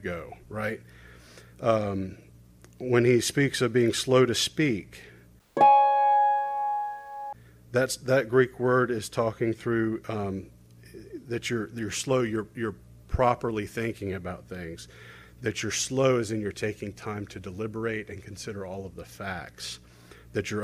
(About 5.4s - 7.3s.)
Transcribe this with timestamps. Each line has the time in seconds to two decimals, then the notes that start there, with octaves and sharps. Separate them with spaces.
5.57 C#5 G#5